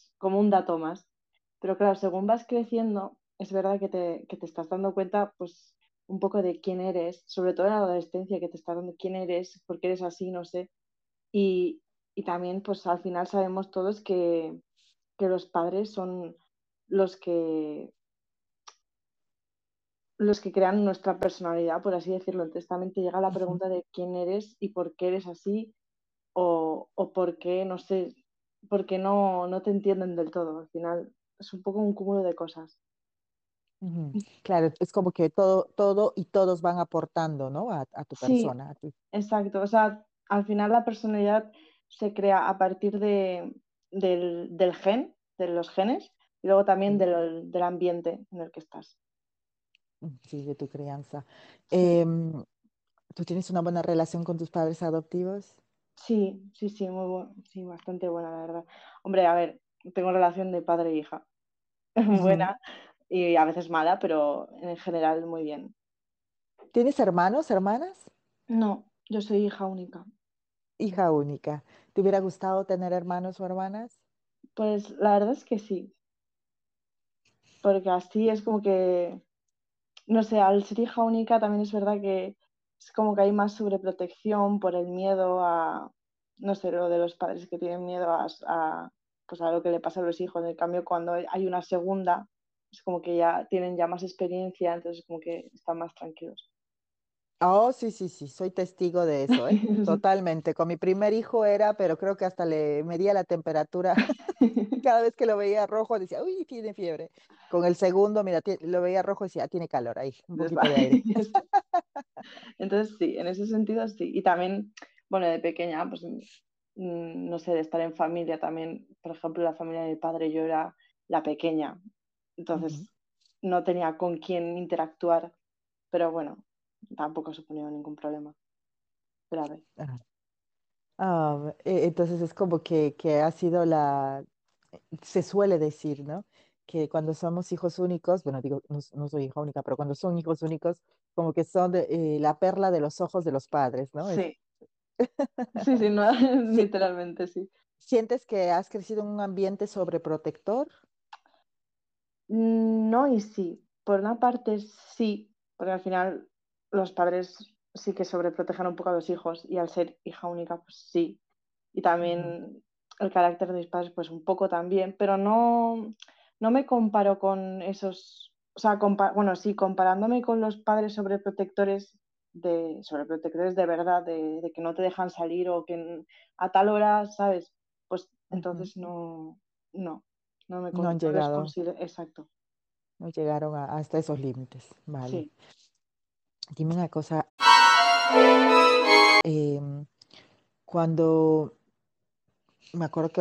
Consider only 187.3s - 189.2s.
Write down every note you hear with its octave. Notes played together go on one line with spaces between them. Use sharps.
A#5 B5 C#6 E6 F#6 G6
F5 F6
C4 A4 B4 D5 E5
E4 B4 B5 D#6 E6
D#4 G#4 C6 C#6 C7 C#7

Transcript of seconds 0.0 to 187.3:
como un dato más. Pero claro, según vas creciendo, es verdad que te, que te estás dando cuenta, pues, un poco de quién eres, sobre todo en la adolescencia, que te estás dando quién eres, por qué eres así, no sé. Y, y también, pues, al final sabemos todos que, que los padres son los que los que crean nuestra personalidad, por así decirlo. Entonces también te llega la pregunta de quién eres y por qué eres así o, o por qué, no sé, por qué no, no te entienden del todo. Al final es un poco un cúmulo de cosas. Ujú. Claro, es como que todo, todo y todos van aportando, ¿no? A, a tu Sí, persona, a ti. exacto. O sea, al final la personalidad se crea a partir de, del, del gen, de los genes, y luego también Sí, del, del ambiente en el que estás. mm, sí, de tu crianza. Sí. Em, ¿tú tienes una buena relación con tus padres adoptivos? Sí, sí, sí, muy bu- sí, bastante buena, la verdad. Hombre, a ver, tengo relación de padre e hija. Buena y a veces mala, pero en general muy bien. ¿Tienes hermanos, hermanas? No, yo soy hija única. Hija única. ¿Te hubiera gustado tener hermanos o hermanas? Pues la verdad es que sí, porque así es como que, no sé, al ser hija única también es verdad que es como que hay más sobreprotección por el miedo a, no sé, lo de los padres que tienen miedo a, a, pues a lo que le pasa a los hijos. En cambio, cuando hay una segunda, es como que ya tienen ya más experiencia, entonces como que están más tranquilos. Oh, sí, sí, sí, soy testigo de eso, ¿eh? Totalmente. Con mi primer hijo era, pero creo que hasta le medía la temperatura. Cada vez que lo veía rojo decía, uy, tiene fiebre. Con el segundo, mira, lo veía rojo y decía, "Ah, tiene calor ahí, un poquito de aire. Entonces, sí, en ese sentido sí. Y también, bueno, de pequeña, pues, mm, no sé, de estar en familia también, por ejemplo, la familia de mi padre, yo era la pequeña, Entonces no tenía con quién interactuar, pero bueno, tampoco suponía ningún problema grave. Ah, e- entonces es como que, que ha sido la, se suele decir, ¿no? Que cuando somos hijos únicos, bueno, digo, no, no soy hija única, pero cuando son hijos únicos, como que son de, eh, la perla de los ojos de los padres, ¿no? Sí, sí, sí, no, literalmente sí. ¿sientes que has crecido en un ambiente sobreprotector? No y sí. Por una parte sí, porque al final los padres sí que sobreprotegen un poco a los hijos y al ser hija única, pues sí. Y también el carácter de mis padres, pues un poco también, pero no, no me comparo con esos, o sea, bueno, sí, comparándome con los padres sobreprotectores de, sobreprotectores de verdad, de, de que no te dejan salir o que a tal hora, ¿sabes? Pues entonces no, no, no me No han llegado, exacto. no llegaron a- hasta esos límites, vale. Sí, Dime una cosa,